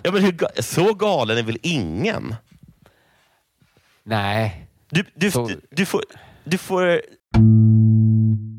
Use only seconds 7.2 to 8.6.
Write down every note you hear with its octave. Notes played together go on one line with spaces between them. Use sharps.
A2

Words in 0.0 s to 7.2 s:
Ja, men hur, så galen är väl ingen? Nej. Du, du, Så- du, du, får, du, får,